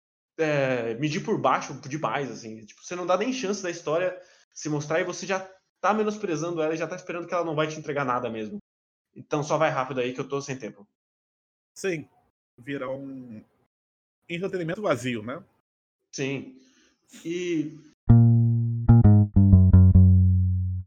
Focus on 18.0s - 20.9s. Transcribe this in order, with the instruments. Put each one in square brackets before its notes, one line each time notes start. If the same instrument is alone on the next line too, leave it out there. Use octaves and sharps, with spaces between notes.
[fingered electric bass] A#2
A#2
G#2
G2
F#2
F#2
F#2